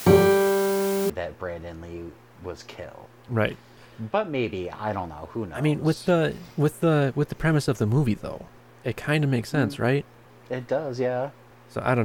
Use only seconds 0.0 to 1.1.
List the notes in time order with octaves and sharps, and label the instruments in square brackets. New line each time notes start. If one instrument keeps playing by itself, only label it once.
[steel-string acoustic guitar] G3